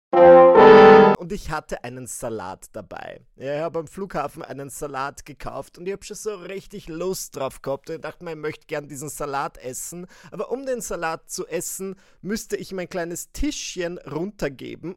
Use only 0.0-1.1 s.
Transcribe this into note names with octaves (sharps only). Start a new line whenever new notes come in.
F3 C4
D#3 G3 G#3 B3 A4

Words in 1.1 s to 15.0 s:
Und ich hatte einen Salat dabei. Ja, ich habe am Flughafen einen Salat gekauft und ich habe schon so richtig Lust drauf gehabt. Und ich dachte mir, ich möchte gern diesen Salat essen. Aber um den Salat zu essen, müsste ich mein kleines Tischchen runtergeben.